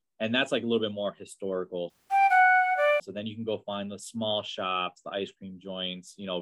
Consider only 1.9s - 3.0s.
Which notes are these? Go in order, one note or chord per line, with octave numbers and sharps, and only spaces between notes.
G5
F#5
D5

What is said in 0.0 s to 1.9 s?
And that's like a little bit more historical.